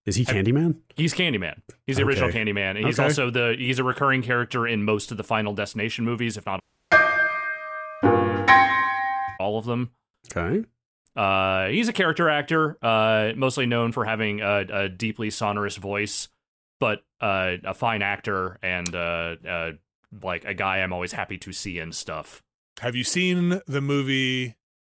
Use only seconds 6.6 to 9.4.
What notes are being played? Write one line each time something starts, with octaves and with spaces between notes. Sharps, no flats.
D#5 D6 G6 C7
G2 A#2
G5 C6 G#6 A#6 C#7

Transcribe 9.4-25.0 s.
all of them. Okay. Uh, he's a character actor, uh, mostly known for having a, a deeply sonorous voice, but uh, a fine actor and uh, uh, like a guy I'm always happy to see and stuff. Have you seen the movie